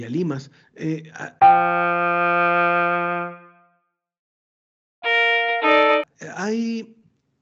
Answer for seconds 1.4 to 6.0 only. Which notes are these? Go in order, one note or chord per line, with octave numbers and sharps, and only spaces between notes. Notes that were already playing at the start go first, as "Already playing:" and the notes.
F3 G5
A#4 F5
D#4 A4 D5